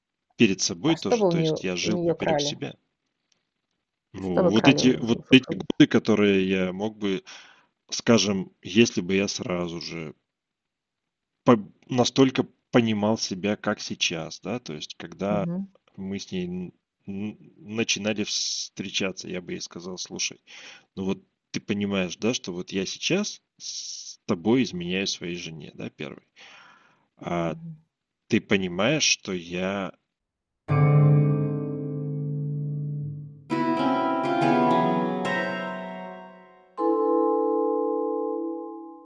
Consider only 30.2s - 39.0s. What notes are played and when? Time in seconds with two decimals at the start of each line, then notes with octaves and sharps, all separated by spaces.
30.68 G#2 D3 C4 D6 C#7 D#7
33.50 B3 E4 F#4
33.77 C4 C#4
34.23 F4 G4
34.41 E3 B3 G#4 C#5
34.71 F#3
35.25 C5 C#5 E5 A#5
36.78 D4 E4 A4 B4 G#5 C6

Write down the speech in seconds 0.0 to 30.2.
перед собой а тоже. То есть я жил поперек крали? себя. Ну, вот эти, вот эти годы, которые я мог бы, скажем, если бы я сразу же по- настолько понимал себя, как сейчас, да, то есть когда Мгм. Мы с ней начинали встречаться, я бы ей сказал, слушай, ну вот ты понимаешь, да, что вот я сейчас с тобой изменяю своей жене, да, первый, а ты понимаешь, что я